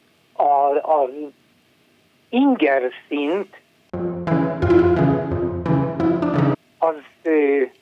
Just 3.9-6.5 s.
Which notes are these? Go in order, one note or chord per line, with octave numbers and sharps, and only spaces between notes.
F2
C#3 E3 E4
F2 F4
E4
F4
C#3 E3
F2
C#3 E3
F2 E4
D4
C#3 E3 D#4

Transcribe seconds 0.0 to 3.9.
a, a inger szint